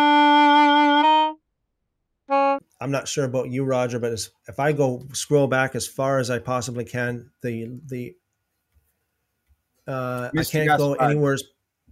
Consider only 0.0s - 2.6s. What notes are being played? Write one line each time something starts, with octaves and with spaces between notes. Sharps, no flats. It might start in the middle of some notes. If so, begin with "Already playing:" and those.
Already playing: D4
D#4
C#4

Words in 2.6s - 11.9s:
I'm not sure about you, Roger, but if I go scroll back as far as I possibly can, the the uh, I can't go anywhere.